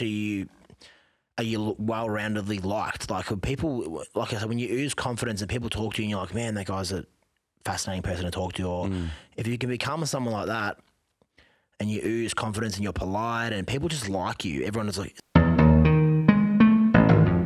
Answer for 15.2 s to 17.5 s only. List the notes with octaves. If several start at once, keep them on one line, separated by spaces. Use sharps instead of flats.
E2
D#2
D#3
G#3
A3
A1
G#1
F2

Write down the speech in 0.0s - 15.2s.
you are you well roundedly liked? Like people, like I said, when you ooze confidence and people talk to you and you're like, man, that guy's a fascinating person to talk to. Or if you can become someone like that and you ooze confidence and you're polite and people just like you, everyone is like,